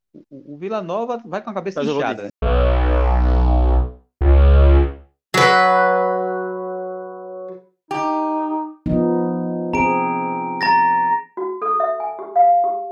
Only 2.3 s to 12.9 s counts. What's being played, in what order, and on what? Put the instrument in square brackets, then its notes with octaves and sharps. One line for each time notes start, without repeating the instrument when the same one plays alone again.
[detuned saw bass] B1
C#2
[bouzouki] F#3 B4
[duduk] D#4 [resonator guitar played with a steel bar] G4
[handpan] F3 B3 D#4
[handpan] C4 G#4 [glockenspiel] A#5 D7
[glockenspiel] A#5 A6 A#6
[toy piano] F#4
A4
E5
G#5
G4
F5
G4